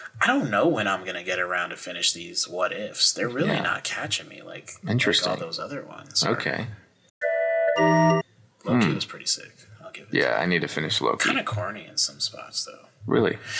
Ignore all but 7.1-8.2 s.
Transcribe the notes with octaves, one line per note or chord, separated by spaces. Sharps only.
B4 D5 E5
E3 D#4 G4 E5 A#5 A#6